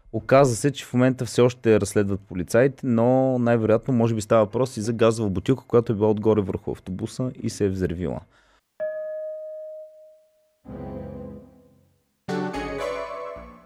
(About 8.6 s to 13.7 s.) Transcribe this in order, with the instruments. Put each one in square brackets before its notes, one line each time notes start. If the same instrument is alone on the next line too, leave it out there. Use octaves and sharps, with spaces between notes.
[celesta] D#5
[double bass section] C#2 F#2 E3 G#3 B3 C4
[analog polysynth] C#3 F#3 D4 F#4 G4 A4
G#1 D3 C#4 G#4 D#5 C#7
B4 C#5 D5 E5 C6 C#6
A#1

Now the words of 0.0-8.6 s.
Оказа се, че в момента все още разследват полицаите, но най-вероятно може би става въпрос и за газова бутилка, която е била отгоре върху автобуса и се е взривила.